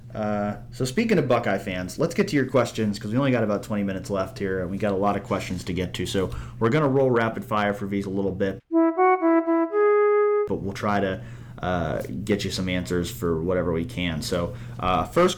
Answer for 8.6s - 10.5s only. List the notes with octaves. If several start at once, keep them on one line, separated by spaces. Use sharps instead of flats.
E4
F#4
E4
E4
G#4